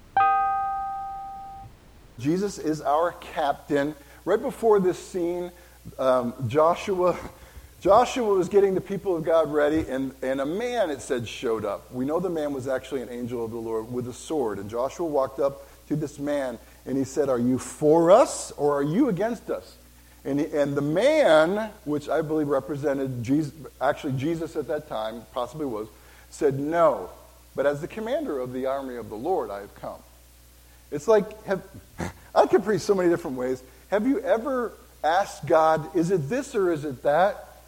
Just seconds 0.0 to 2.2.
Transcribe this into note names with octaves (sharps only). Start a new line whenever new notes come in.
G5 D#6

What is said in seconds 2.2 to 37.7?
Jesus is our captain. Right before this scene, um, Joshua Joshua was getting the people of God ready, and, and a man, it said, showed up. We know the man was actually an angel of the Lord with a sword. And Joshua walked up to this man, and he said, Are you for us, or are you against us? And, he, and the man, which I believe represented Jesus, actually Jesus at that time, possibly was, said, No, but as the commander of the army of the Lord, I have come. It's like, have, I could preach so many different ways. Have you ever asked God, Is it this or is it that?